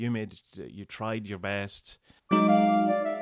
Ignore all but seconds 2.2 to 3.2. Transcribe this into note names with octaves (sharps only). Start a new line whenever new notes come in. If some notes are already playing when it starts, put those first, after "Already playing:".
F#3 G#3 D#4 D6
F5
D5
E5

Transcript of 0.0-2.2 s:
you made that you tried your best